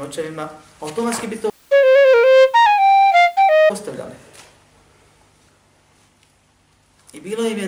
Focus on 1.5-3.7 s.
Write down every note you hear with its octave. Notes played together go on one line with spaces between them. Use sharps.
C#5
C5
C#5
C5
A#4
C5
A#5
G#5
G5
F5
G5
D#5